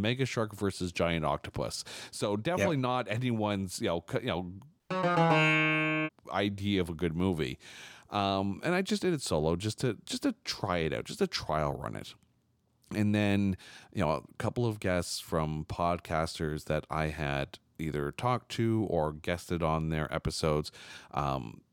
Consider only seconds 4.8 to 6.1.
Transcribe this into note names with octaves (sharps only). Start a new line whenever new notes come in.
F#3
F3
E3
D#3